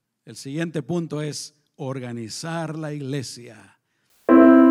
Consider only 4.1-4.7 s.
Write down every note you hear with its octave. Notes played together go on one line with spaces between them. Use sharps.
C4 E4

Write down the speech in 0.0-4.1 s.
el siguiente punto es organizar la iglesia